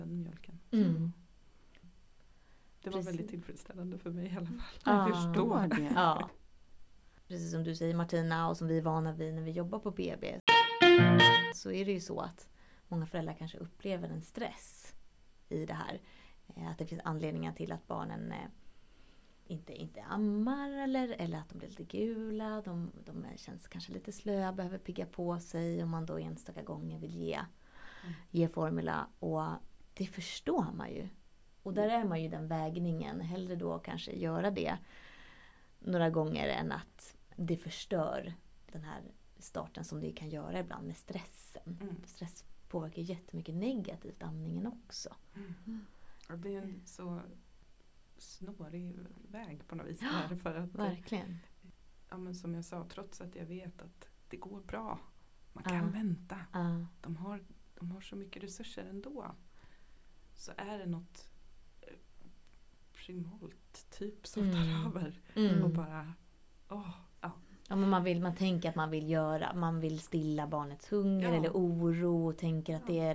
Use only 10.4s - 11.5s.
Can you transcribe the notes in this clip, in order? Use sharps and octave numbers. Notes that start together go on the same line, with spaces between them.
A#4
F4
A#2 F3
A#4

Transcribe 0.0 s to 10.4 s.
den mjölken. Mm. Det var Precis. väldigt tillfredsställande för mig i alla fall. Jag Ja. förstår det. Ja. Precis som du säger Martina och som vi är vana vid när vi jobbar på BB